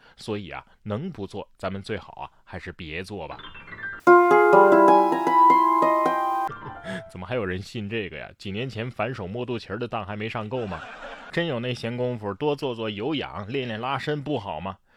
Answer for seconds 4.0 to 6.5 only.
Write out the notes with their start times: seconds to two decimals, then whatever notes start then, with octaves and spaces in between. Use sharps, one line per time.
4.07 F4
4.31 G#4
4.53 G3
4.72 E4
4.88 G#5
5.12 A#5
5.27 B5
5.50 C6
5.82 D#5
6.06 G5